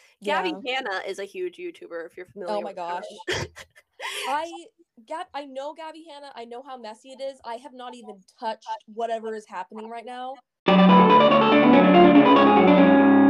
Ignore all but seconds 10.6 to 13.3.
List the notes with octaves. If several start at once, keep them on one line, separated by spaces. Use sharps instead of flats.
F#3 D5
D5
D2 B4
A4
D2 B4
D5
D2 C#5
A4
D2 D4
B3
F#3 C#4
D4
D2 F4
D4
C#3 D4
B4
G#2 C#5
G#4
F#3 F#4
D4
G#2 C#4
G#2